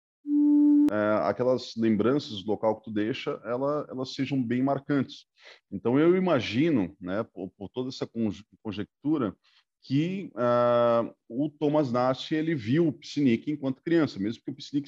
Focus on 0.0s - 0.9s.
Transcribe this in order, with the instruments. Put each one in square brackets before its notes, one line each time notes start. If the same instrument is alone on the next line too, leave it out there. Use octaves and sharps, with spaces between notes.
[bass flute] D4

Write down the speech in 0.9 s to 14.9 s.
aquelas lembranças do local que tu deixa, ela, elas sejam bem marcantes. Então, eu imagino, né, por, por toda essa conjectura, que uh, o Thomas Nash ele viu o Piscinic enquanto criança, mesmo que o Piscinic